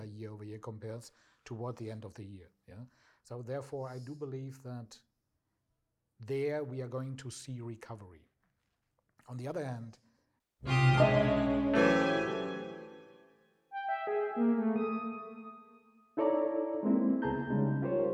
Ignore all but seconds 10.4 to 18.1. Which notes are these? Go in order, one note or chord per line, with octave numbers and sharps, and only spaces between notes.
B1 C3 F4 G4 D#6
G#3 C#4 D4 D#5 E5
E3 F#3 A3 G4 C5 G#5
G5
E5
G#4
A#3
A3
D#6
D#4 E4 A4 C#5 D5 A#5
G#3 A#3 C4 E4
C#2 B3 G#4 A5 A#5 G6
C#3 G3 G#3 D#4
F4 G4 A#4 C5 C#5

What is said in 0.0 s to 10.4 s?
year-over-year compares toward the end of the year. Yeah. So therefore, I do believe that there we are going to see recovery. On the other hand,